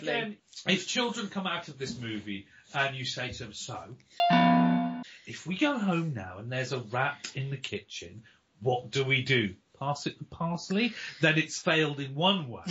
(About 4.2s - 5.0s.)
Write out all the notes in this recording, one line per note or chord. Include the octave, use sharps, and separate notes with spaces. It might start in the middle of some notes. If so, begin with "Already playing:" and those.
Already playing: F5
F3 B3